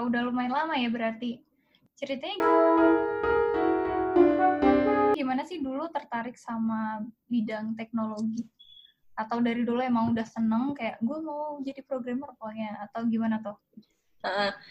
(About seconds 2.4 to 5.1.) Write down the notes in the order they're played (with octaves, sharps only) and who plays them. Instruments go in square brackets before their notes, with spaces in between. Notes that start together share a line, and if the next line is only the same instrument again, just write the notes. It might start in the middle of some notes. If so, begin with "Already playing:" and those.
Already playing: [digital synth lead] E4 [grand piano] G#4 A#4
[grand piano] G#4 A#4
G#4 A#4
E4 F#4
E4 F#4
[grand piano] D4 E4 [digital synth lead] F4
[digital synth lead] F#4
[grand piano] C4 D4 [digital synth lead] G4
[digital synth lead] G#4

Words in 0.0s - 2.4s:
udah lumayan lama ya berarti ceritanya